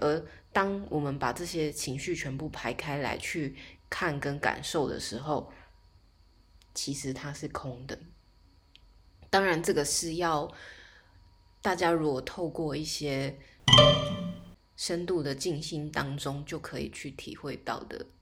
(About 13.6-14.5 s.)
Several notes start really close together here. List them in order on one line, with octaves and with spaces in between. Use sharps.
B5 C6 D5